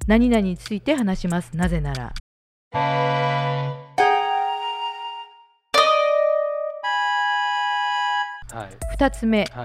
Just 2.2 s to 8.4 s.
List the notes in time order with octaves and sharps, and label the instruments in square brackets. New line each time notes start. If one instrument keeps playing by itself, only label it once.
[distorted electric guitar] C#3 [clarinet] A#3 [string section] B4 [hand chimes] C#5 D#5 A5
[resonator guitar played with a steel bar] G#4 F#5 [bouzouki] G5 [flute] A#5
[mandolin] D5 D#5
[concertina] G#5 B5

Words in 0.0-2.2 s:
何々について話します。なぜなら。